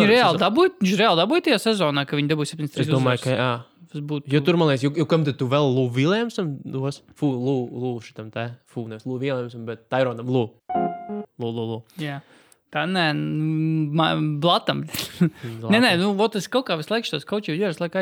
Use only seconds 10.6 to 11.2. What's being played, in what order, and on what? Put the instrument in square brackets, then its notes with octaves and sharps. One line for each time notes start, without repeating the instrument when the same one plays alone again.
[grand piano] F#5
[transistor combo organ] F3 G#3 C4 F4 [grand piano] F5
[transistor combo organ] G#3